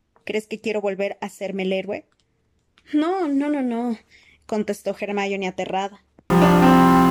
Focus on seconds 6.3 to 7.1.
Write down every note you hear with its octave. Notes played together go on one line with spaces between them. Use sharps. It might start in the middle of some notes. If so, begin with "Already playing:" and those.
Already playing: C2 C3 F3
D4
C4